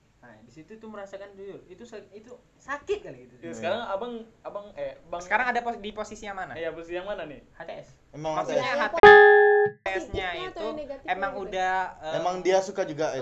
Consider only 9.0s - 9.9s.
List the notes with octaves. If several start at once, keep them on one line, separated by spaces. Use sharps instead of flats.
G#4 G5 G#6 A6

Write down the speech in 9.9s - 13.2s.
HTS-nya itu emang gitu? udah eh, Emang dia suka juga itu.